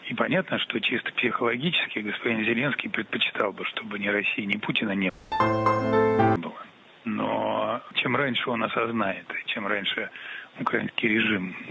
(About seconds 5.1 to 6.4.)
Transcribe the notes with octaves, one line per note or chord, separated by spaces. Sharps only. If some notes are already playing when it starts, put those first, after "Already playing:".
A5
A2 C5 C6
C5 C6
A3 C4
A4 A5
A2 G4 G5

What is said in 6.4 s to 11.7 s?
было. Но чем раньше он осознает, чем раньше украинский режим